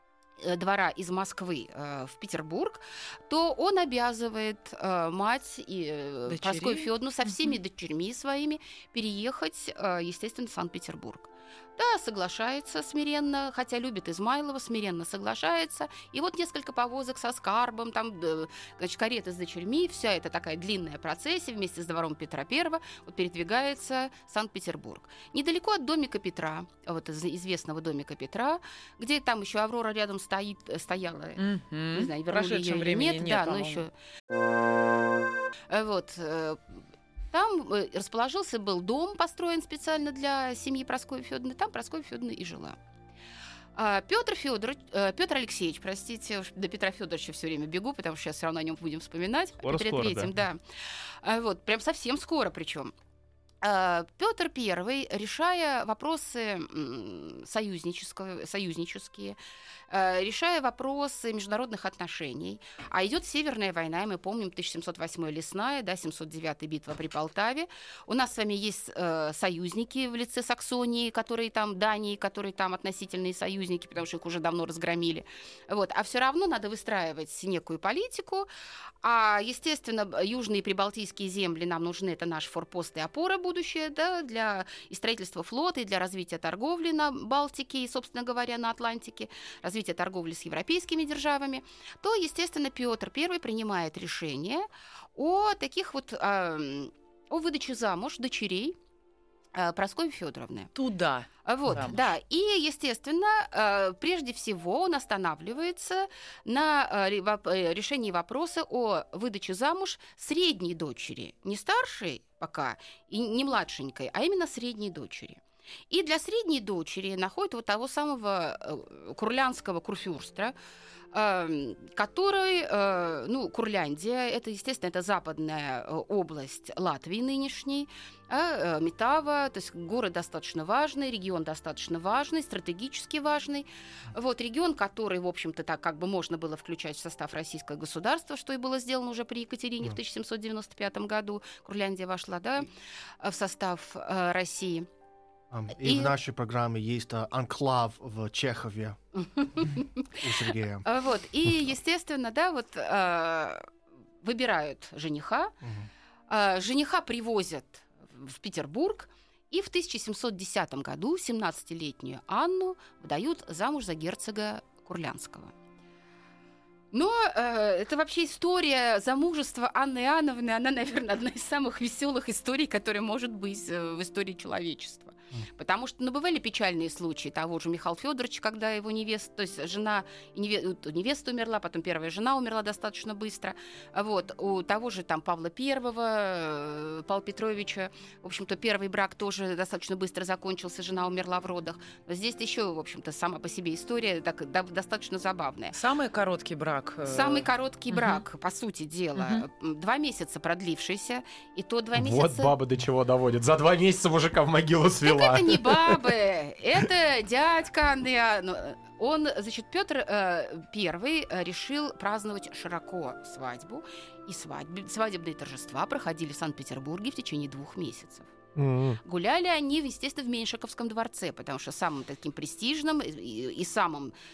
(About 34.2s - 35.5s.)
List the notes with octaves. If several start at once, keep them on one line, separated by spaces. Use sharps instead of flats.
A#2 C5